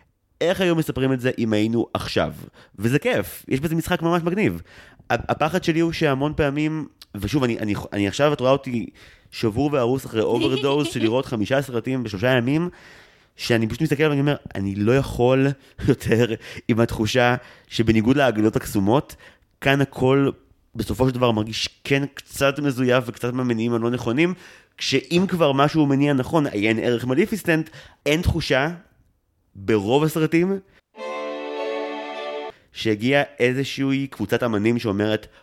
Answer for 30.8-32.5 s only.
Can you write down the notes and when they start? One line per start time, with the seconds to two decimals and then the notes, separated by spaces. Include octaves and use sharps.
30.98 A3 D4 F#4 A4 C5
31.56 C#5
32.14 D5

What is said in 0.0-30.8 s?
איך היו מספרים את זה אם היינו עכשיו. וזה כיף, יש בזה משחק ממש מגניב. הפחד שלי הוא שהמון פעמים, ושוב, אני, אני, אני עכשיו, את רואה אותי שבור והרוס אחרי overdose של לראות חמישה סרטים בשלושה ימים, שאני פשוט מסתכל ואני אומר, אני לא יכול יותר עם התחושה שבניגוד לאגדות הקסומות, כאן הכל בסופו של דבר מרגיש כן קצת מזויף וקצת מהמניעים הלא נכונים, כשאם כבר משהו מניע נכון, עיין ערך מליפיסטנט, אין תחושה ברוב הסרטים